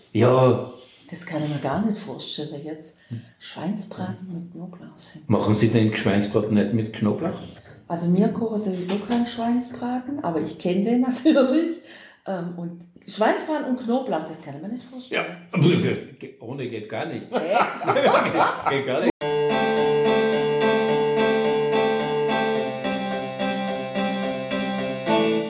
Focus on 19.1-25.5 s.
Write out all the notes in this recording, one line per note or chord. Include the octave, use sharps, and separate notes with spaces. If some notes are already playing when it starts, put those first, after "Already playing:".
D3
A3 C4 G4
D3
A3 C4 G4
D3
A3 C4 G4
D3
A3 C4 G4
D3
A3 C4 G4
D3
A3 C4 G4
C3
G3 C4
C3
G3 C4
C3
G3 C4
C3
G3 C4
C3
E3 A3 D4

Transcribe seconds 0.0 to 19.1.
Ja. Das kann ich mir gar nicht vorstellen jetzt. Schweinsbraten mit Knoblauchsenf. Machen Sie den Schweinsbraten nicht mit Knoblauch? Also mir koche sowieso keinen Schweinsbraten, aber ich kenne den natürlich. Ähm, und Schweinsbraten und Knoblauch, das kann ich mir nicht vorstellen. Ja, ohne geht gar nicht. Äh? geht gar nicht.